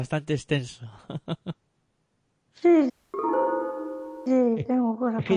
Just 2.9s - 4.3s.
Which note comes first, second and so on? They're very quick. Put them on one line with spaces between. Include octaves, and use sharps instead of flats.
G4 A4 E4 D#4 C5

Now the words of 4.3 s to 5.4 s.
sí, tengo cosas. Es que